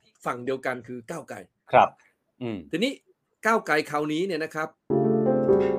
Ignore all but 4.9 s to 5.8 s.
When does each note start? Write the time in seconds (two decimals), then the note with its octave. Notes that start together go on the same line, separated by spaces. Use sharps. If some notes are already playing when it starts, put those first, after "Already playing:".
Already playing: C#3 A3 D4 F4 G4
5.04 A3
5.26 C4
5.48 G3 F#4 G#4